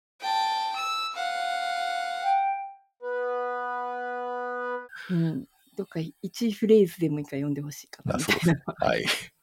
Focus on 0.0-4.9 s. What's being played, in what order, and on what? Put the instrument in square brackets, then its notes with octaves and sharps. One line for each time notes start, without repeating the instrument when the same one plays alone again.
[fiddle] G5 A5
E6
F5 F#5
[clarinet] G5
[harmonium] B3 B4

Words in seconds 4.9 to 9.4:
うん、どっか一フレーズでもいいから読んでほしいかなそうですね。はい。